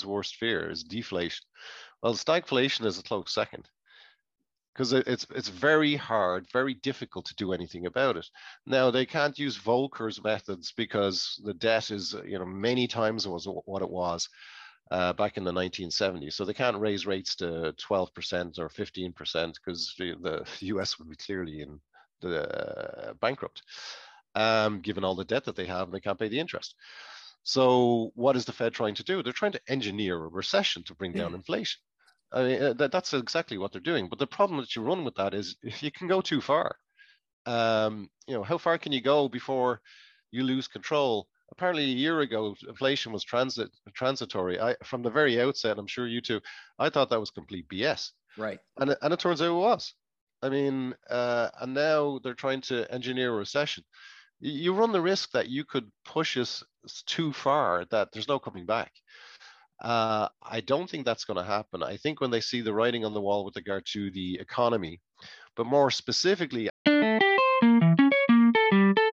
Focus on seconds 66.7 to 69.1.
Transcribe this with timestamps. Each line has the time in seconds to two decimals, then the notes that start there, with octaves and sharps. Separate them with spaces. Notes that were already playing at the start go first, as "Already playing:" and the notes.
66.87 D4
67.02 A3
67.21 G4
67.38 C5
67.62 A#3
67.81 E3
67.99 C#4
68.12 C#5
68.29 A#3
68.55 A4
68.72 G3
68.97 A4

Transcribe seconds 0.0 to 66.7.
worst fear is deflation. Well, stagflation is a close second because it's it's very hard, very difficult to do anything about it. Now they can't use Volcker's methods because the debt is you know many times was what it was uh, back in the 1970s. So they can't raise rates to 12% or 15% because the US would be clearly in the uh, bankrupt, um, given all the debt that they have and they can't pay the interest. So what is the Fed trying to do? They're trying to engineer a recession to bring down mm. inflation. I mean, uh, that, that's exactly what they're doing. But the problem that you run with that is if you can go too far. Um, you know, how far can you go before you lose control? Apparently, a year ago, inflation was transit transitory. I, from the very outset, I'm sure you too, I thought that was complete BS. Right. And it, and it turns out it was. I mean, uh, and now they're trying to engineer a recession. You run the risk that you could push us too far, that there's no coming back. Uh, I don't think that's going to happen. I think when they see the writing on the wall with regard to the economy, but more specifically,